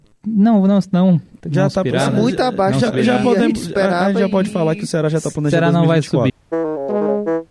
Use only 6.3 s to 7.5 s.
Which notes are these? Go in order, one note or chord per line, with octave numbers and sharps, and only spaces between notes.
E3
D#3
C#3
B2 G#3
D#3
C#3
E3